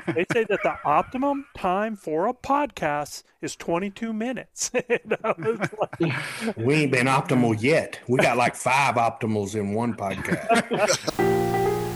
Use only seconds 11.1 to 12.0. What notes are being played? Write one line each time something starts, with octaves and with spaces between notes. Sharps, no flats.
A#2 F3 G4
G4
G#4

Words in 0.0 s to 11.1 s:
they say that the optimum time for a podcast is 22 minutes. And I was like, We ain't been optimal yet. We got like five optimals in one podcast.